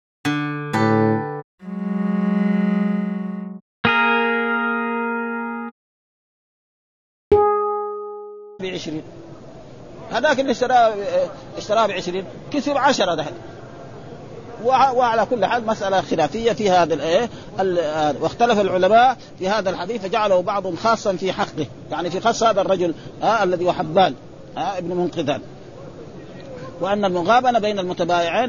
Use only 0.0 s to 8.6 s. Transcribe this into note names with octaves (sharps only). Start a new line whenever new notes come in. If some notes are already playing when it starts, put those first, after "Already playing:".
D3
A2 G4 A4 B4
F#3 G#3
A#3 G#4 A#4
G#4